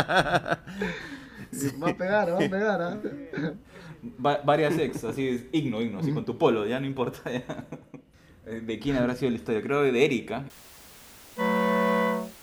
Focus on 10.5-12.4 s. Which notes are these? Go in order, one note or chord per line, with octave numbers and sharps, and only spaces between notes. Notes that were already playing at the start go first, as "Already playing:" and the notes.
F#3 A3 B4